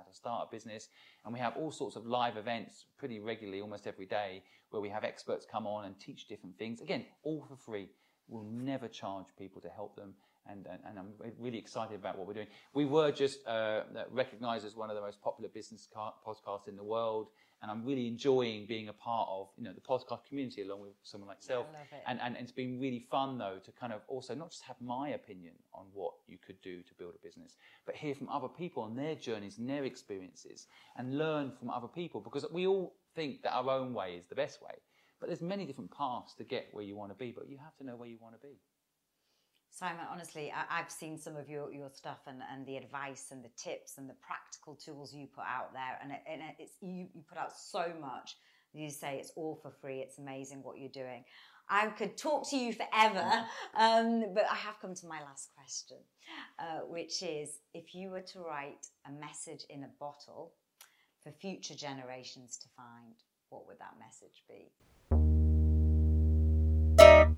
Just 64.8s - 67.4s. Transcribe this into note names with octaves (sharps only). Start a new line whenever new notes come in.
D#2
G3 D#4 E5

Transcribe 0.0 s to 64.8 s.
to start a business, and we have all sorts of live events pretty regularly, almost every day, where we have experts come on and teach different things. Again, all for free. We'll never charge people to help them, and, and, and I'm really excited about what we're doing. We were just uh, recognised as one of the most popular business ca- podcasts in the world, and I'm really enjoying being a part of you know the podcast community along with someone like yourself. I love it. And, and it's been really fun though to kind of also not just have my opinion on what you could do to build a business, but hear from other people on their journeys and their experiences, and learn from other people because we all think that our own way is the best way. But there's many different paths to get where you want to be, but you have to know where you want to be. Simon, honestly, I, I've seen some of your, your stuff and, and the advice and the tips and the practical tools you put out there, and, it, and it's you, you put out so much. You say it's all for free. It's amazing what you're doing. I could talk to you forever, um, but I have come to my last question, uh, which is if you were to write a message in a bottle for future generations to find, what would that message be?